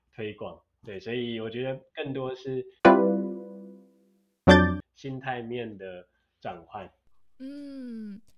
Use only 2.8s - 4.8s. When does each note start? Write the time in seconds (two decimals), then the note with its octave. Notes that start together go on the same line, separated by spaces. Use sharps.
2.85 G3 C4 E4 F4 B4 D5
4.47 F2 F#3 D4 D6 G6 A6